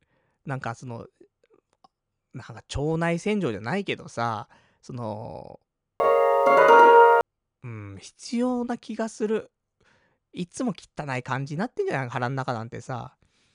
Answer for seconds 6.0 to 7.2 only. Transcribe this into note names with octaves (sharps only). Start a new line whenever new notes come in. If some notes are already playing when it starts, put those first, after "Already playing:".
Already playing: G#4 A#4 C#5 D#5 F5
C#5 F5
B4 D#5
A#4 C#5
A#4 C#5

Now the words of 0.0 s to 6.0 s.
なんかその、なんか腸内洗浄じゃないけどさ、その、